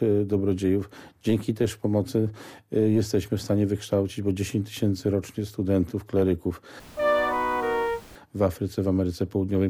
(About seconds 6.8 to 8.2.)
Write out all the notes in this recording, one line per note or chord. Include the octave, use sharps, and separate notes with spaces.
B3 D#4 F#4 D5
B4
A#4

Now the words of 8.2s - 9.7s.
w Afryce, w Ameryce Południowej